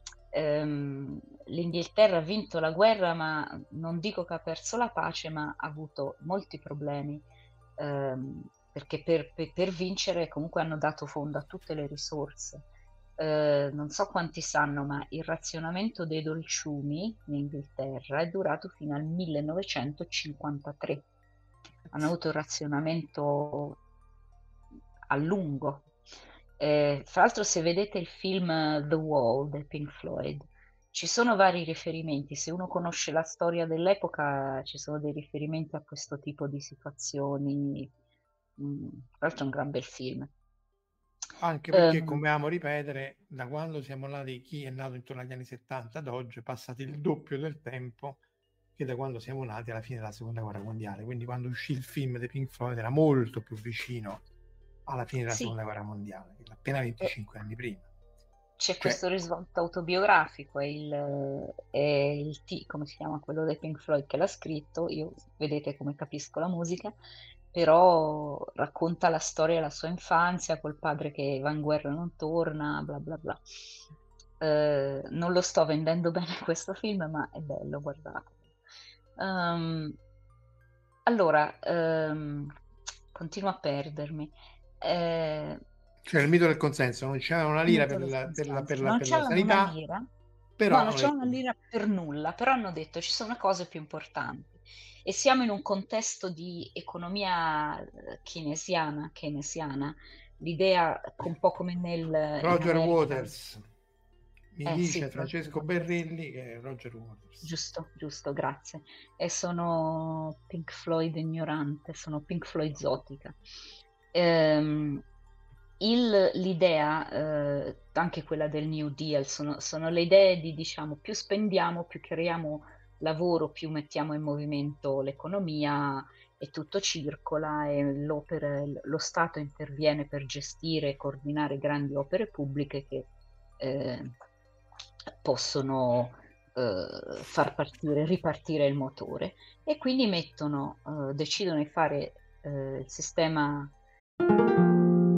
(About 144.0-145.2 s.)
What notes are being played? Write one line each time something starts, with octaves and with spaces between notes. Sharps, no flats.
F4
G#3
A#3
G4
F3